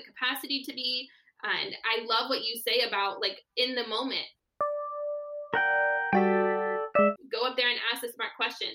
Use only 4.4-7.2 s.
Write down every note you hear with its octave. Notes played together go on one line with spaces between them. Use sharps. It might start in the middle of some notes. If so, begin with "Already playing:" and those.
D5
A#4 F#5 G5
G3 F#4 A4 D5 G5 B6
G#3 D5 E5